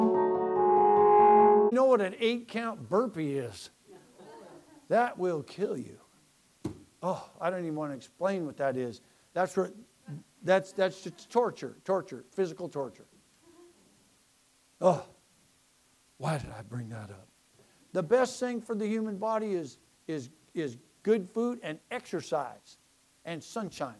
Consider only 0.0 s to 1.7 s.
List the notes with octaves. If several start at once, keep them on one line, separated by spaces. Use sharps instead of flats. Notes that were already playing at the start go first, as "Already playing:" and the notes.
Already playing: F#3 A3 A4
D#4
F#4
G#3
F#4
G#3
A3
A3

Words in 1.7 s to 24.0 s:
know what an eight count burpee is? That will kill you. Oh, I don't even want to explain what that is. That's where That's, that's just torture, torture, physical torture. Oh, why did I bring that up? The best thing for the human body is, is, is good food and exercise and sunshine,